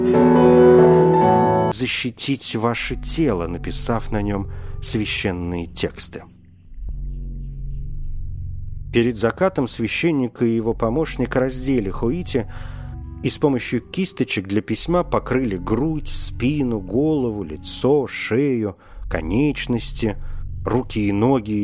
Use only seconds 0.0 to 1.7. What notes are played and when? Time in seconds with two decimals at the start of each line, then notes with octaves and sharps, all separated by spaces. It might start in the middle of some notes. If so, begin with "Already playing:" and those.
Already playing: E2 F#3
0.14 E2 A4 C#5
0.35 F#3 F#4 B4
0.57 F#3 F#4 B4
0.78 E3 E4 A4
1.00 E3
1.13 A5
1.21 A2 C#5 F#5
1.43 A2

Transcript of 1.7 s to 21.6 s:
защитить ваше тело, написав на нем священные тексты. Перед закатом священник и его помощник раздели Хуити, и с помощью кисточек для письма покрыли грудь, спину, голову, лицо, шею, конечности, руки и ноги